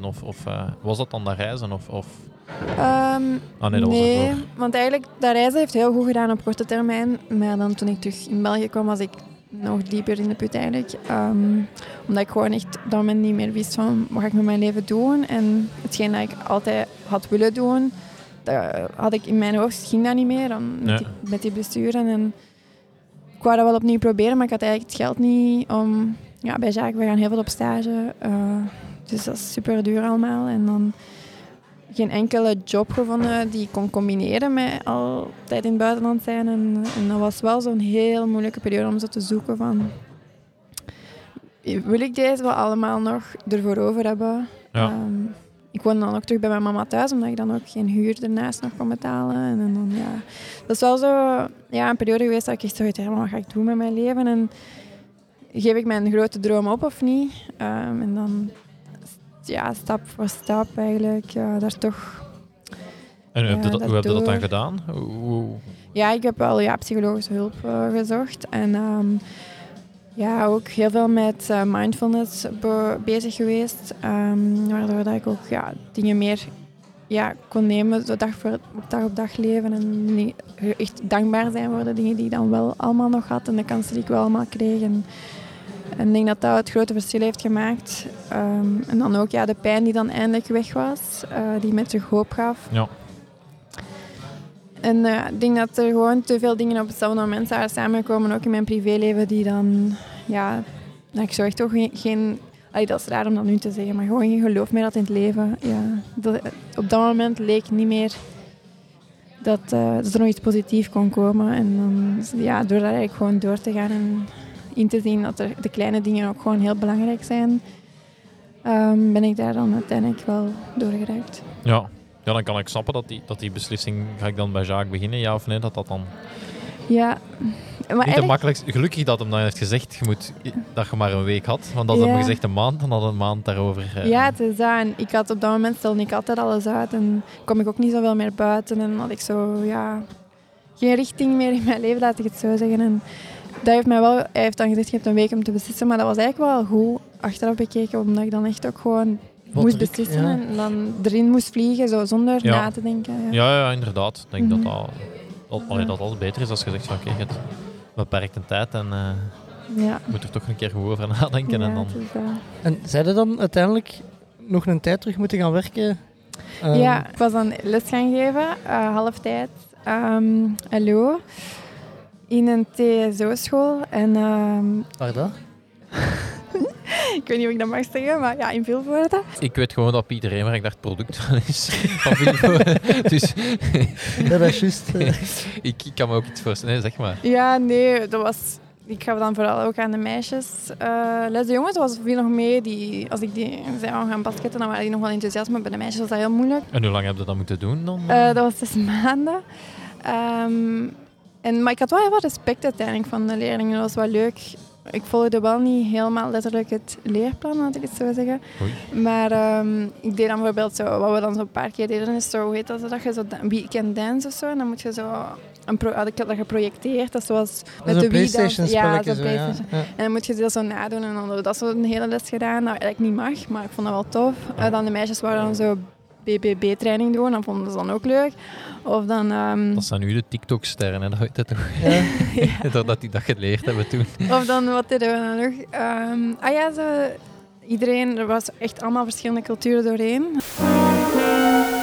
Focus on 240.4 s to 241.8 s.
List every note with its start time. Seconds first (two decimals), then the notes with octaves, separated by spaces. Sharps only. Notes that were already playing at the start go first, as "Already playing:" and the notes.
240.59 F#2 B3 D4 D#4
241.14 C4 A#4 F#5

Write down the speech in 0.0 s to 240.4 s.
Of, of eh, was dat dan dat reizen? Of, of... Ah nee, dat want eigenlijk, dat reizen heeft heel goed gedaan op korte termijn. Maar dan toen ik terug in België kwam, was ik nog dieper in de put eigenlijk. Ehm, omdat ik gewoon echt op dat moment niet meer wist van, wat ga ik met mijn leven doen. En hetgeen dat ik altijd had willen doen, dat had ik in mijn hoofd, ging dat niet meer dan met, die, met die besturen. En ik wou dat wel opnieuw proberen, maar ik had eigenlijk het geld niet om... Ja, bij Jacques, we gaan heel veel op stage. eh, dus dat is super duur allemaal. En dan geen enkele job gevonden die ik kon combineren met altijd in het buitenland zijn. En, en dat was wel zo'n heel moeilijke periode om zo te zoeken van... Wil ik deze wel allemaal nog ervoor over hebben? Ja. Ehm, ik woon dan ook terug bij mijn mama thuis, omdat ik dan ook geen huur ernaast nog kon betalen. En, en dan, ja. Dat is wel zo ja, een periode geweest dat ik echt zoiets wat ga ik doen met mijn leven? En geef ik mijn grote droom op of niet? Ehm, en dan ja, stap voor stap eigenlijk daar toch... En hoe heb je dat, hoe heb je dat dan gedaan? Hoe, hoe- Ja, ik heb wel ja, psychologische hulp eh, gezocht. En ehm, ja, ook heel veel met eh, mindfulness be- bezig geweest. ehm, waardoor dat ik ook ja, dingen meer ja, kon nemen, dag, voor, dag op dag leven. En echt dankbaar zijn voor de dingen die ik dan wel allemaal nog had. En de kansen die ik wel allemaal kreeg. En, en ik denk dat dat het grote verschil heeft gemaakt. Ehm, en dan ook ja, de pijn die dan eindelijk weg was. eh, die me terug hoop gaf. Ja. En eh, ik denk dat er gewoon te veel dingen op hetzelfde moment zijn samenkomen, ook in mijn privéleven, die dan, ja, ik zo echt toch geen, allee, dat is raar om dat nu te zeggen, maar gewoon geen geloof meer had in het leven. Ja, op dat moment leek niet meer dat, eh, dat er nog iets positiefs kon komen. En dan, ja, door daar eigenlijk gewoon door te gaan en in te zien dat er de kleine dingen ook gewoon heel belangrijk zijn, ehm, ben ik daar dan uiteindelijk wel doorgeraakt. Ja. Ja, dan kan ik snappen dat die, dat die beslissing, ga ik dan bij Jacques beginnen, ja of nee, dat dat dan Ja, maar niet eigenlijk- makkelijkste... Gelukkig dat hem dan heeft gezegd je moet, dat je maar een week had. Want als hij Ja. hem gezegd een maand, dan had hij een maand daarover... eh, Ja, het is dat. En ik had op dat moment stelde ik altijd alles uit en kwam ik ook niet zoveel meer buiten en had ik zo, ja, geen richting meer in mijn leven, laat ik het zo zeggen. En dat heeft mij wel, hij heeft dan gezegd, je hebt een week om te beslissen, maar dat was eigenlijk wel goed achteraf bekeken, omdat ik dan echt ook gewoon Wat moest beslissen ja. en dan erin moest vliegen, zo, zonder Ja. na te denken. Ja. Ja, ja, inderdaad. Ik denk Mhm. dat, dat, dat, allee, dat altijd beter is als je zegt van oké, je hebt beperkte tijd en eh, Ja. je moet er toch een keer goed over nadenken. Ja, en dan... En zij dan uiteindelijk nog een tijd terug moeten gaan werken? Ehm, Ja, ik was dan les gaan geven, eh halftijd. ehm hallo. In een TSO-school. En ehm, Waar dat? ik weet niet of ik dat mag zeggen, maar ja, in veel woorden. Ik weet gewoon dat Pieter daar het product van is. Van dus dat is juist. ik, ik kan me ook iets voorstellen. Nee, zeg maar. Ja, nee, dat was... Ik gaf dan vooral ook aan de meisjes eh, les. De jongens was veel nog mee. Die, als ik die zei, oh, we gaan basketten, dan waren die nog wel enthousiast. Maar bij de meisjes was dat heel moeilijk. En hoe lang heb je dat moeten doen dan? Eh, dat was zes maanden. Ehm, en, maar ik had wel heel veel respect uiteindelijk van de leerlingen. Dat was wel leuk. Ik volgde wel niet helemaal letterlijk het leerplan, laat ik het zo zeggen. Oei. Maar ehm, ik deed dan bijvoorbeeld zo, wat we dan zo een paar keer deden, is zo, hoe heet dat, dat je zo weekend dance of zo. En dan moet je zo, een pro, had ik dat geprojecteerd, dat zoals met de Wii. PlayStation Ja, zo, ja. En dan moet je dat zo nadoen en dan dat zo een hele les gedaan. Nou, eigenlijk niet mag, maar ik vond dat wel tof. Eh, dan de meisjes waren dan zo BBB-training doen, dan vonden ze dan ook leuk. Of dan... ehm, Dat zijn nu de TikTok-sterren, hè? dat weet je toch? Ja. Doordat die dat geleerd hebben toen. Of dan, wat deden we dan nog? Ehm, ah ja, zo, iedereen, er was echt allemaal verschillende culturen doorheen.